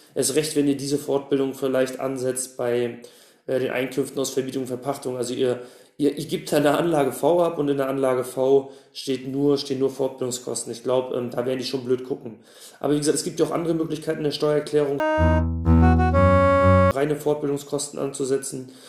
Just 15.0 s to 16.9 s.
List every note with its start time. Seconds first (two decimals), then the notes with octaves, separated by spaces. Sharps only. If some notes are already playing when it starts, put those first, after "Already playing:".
Already playing: D#4
15.19 E2
15.66 E2
15.82 F#4
15.98 F#4
16.13 F#2 C#4
16.61 F#2